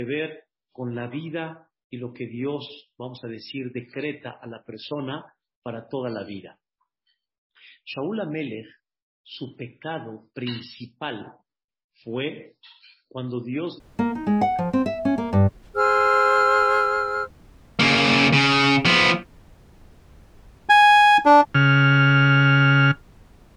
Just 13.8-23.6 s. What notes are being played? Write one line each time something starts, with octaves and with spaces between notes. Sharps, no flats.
A#3
D#4
G#3
F#5
F3
C4
E5
C#4
A#3
G2
G#4 C5 E6 F6
C#3 A#3
C#3
F3 B3
G#5
D4
C#3 F6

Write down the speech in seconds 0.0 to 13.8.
ver con la vida y lo que Dios, vamos a decir, decreta a la persona para toda la vida. Shaul Amelech, su pecado principal fue cuando Dios